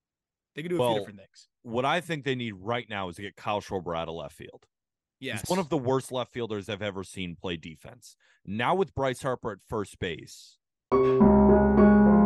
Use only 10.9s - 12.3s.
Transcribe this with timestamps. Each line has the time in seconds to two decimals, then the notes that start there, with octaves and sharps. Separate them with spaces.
10.92 C3 C#6
11.20 C#2
11.49 G#3
11.77 G#3 C#6
12.06 F3